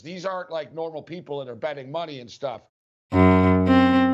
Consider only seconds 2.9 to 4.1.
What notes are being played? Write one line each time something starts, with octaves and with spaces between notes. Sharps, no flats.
F#2
C4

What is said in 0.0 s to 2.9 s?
These aren't like normal people that are betting money and stuff.